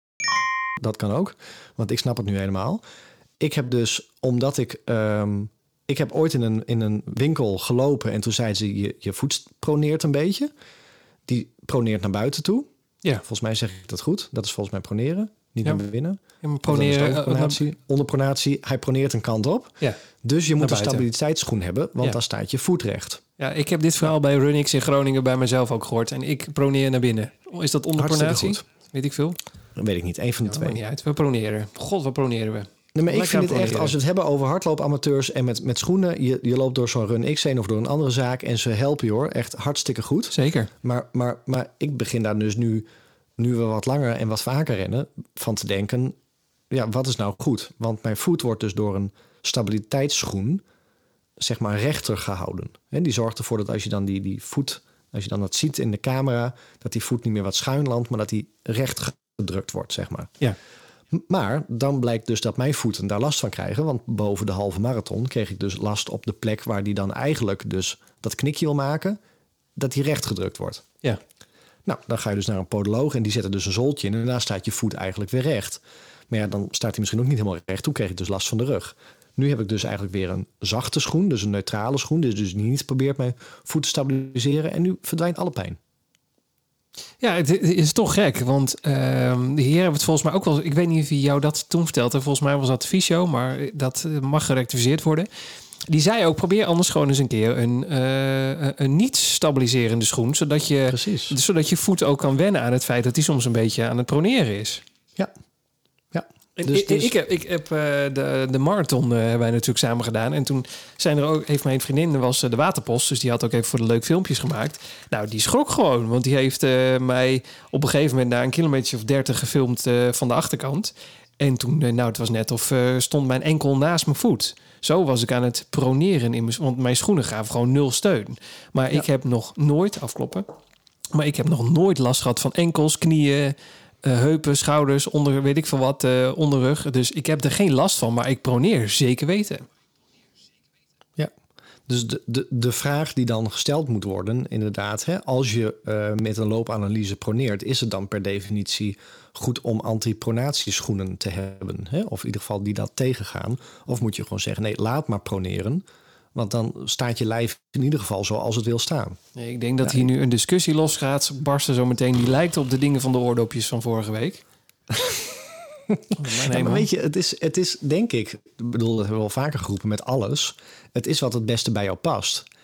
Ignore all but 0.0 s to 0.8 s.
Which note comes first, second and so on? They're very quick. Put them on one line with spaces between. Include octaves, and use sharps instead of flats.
D7 A#6 C#6 C6 C7